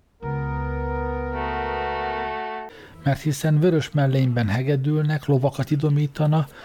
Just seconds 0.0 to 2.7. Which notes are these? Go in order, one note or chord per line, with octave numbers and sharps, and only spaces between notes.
C#2 B3 A#4
A3 F#4